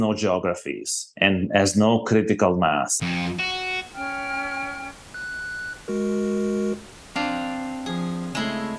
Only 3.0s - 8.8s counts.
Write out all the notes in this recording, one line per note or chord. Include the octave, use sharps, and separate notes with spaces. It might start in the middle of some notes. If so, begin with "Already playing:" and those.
F2
F#4
C#4 G5 F6
F#6
G#3 F#4 A#4
C4 D4 D5 F5
F3 G#4
C#3 G#3 A3 E4 C6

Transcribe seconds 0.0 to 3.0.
no geographies and has no critical mass.